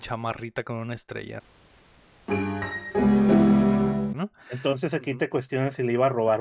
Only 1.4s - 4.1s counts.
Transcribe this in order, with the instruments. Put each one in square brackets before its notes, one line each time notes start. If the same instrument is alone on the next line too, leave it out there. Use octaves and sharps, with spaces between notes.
[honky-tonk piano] G2 G#4 D7
A#6
[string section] C#2 G3 [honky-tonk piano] B3 G#4
[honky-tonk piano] E3 B3 E4